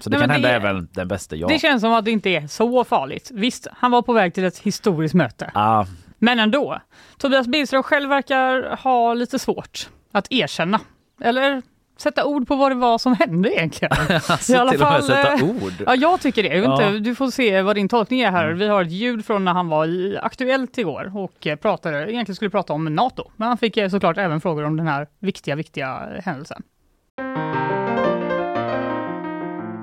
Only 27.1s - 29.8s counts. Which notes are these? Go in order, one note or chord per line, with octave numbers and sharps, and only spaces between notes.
C4
D#3
C3
G3
A#3
C5
F3 D5
D4
C5
F4
A#2 D5
D#5
C4
D#5
D#4
F3
D#4
F3
A2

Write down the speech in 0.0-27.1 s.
Så det Nej, kan hända det- även den bästa jag. Det känns som att det inte är så farligt. Visst, han var på väg till ett historiskt möte. Ah, Men ändå. Tobias Billström själv verkar ha lite svårt att erkänna. Eller sätta ord på vad det var som hände egentligen. Alltså, I alla till och med fall, sätta eh, ord. Ja, jag tycker det. Jag Ja. inte, du får se vad din tolkning är här. Mm. Vi har ett ljud från när han var i Aktuellt igår och eh, pratade, egentligen skulle prata om NATO. Men han fick eh, såklart även frågor om den här viktiga, viktiga händelsen.